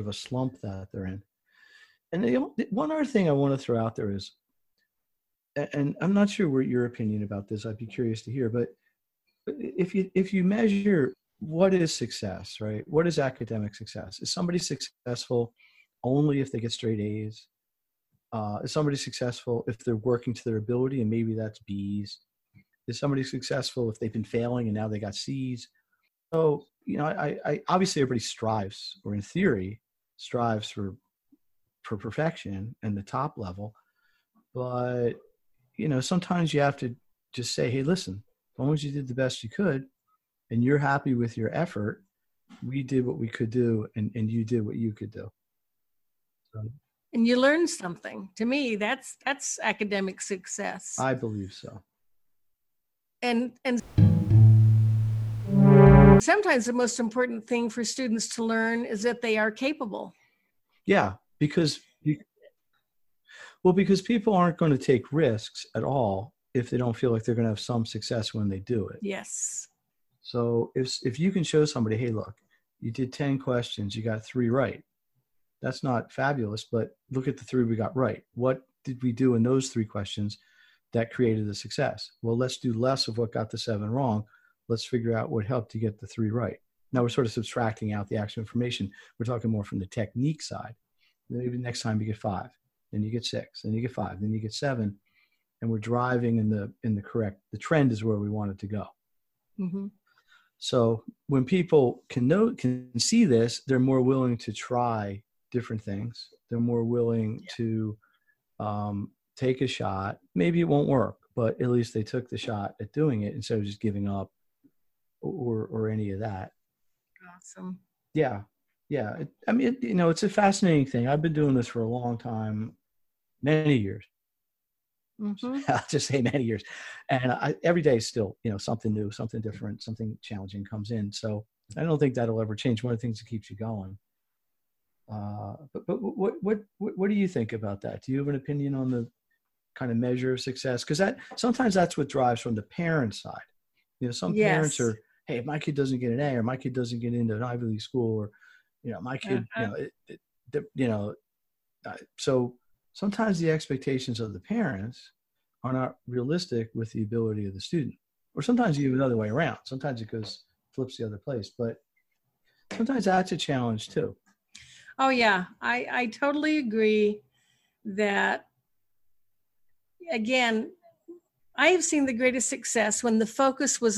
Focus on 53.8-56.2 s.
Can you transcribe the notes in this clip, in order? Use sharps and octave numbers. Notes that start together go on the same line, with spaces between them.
G#2 E3 F#3
A2
C#3 G3
A#1